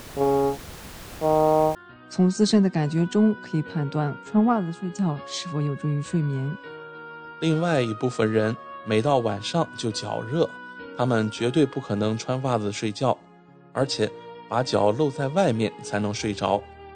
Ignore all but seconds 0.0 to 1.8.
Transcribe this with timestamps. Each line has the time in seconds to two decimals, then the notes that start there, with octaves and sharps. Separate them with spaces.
0.17 C#3
1.22 D#3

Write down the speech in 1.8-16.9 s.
从自身的感觉中可以判断穿袜子睡觉是否有助于睡眠。另外一部分人每到晚上就脚热，他们绝对不可能穿袜子睡觉，而且把脚露在外面才能睡着。